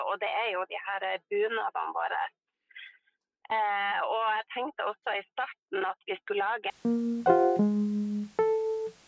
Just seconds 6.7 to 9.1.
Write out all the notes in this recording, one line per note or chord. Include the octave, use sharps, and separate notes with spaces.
A#3
F4 G4 C5 F#5
G#3
A4